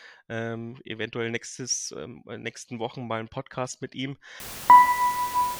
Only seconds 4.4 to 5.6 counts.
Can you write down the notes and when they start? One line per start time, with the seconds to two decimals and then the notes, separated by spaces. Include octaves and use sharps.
4.70 B5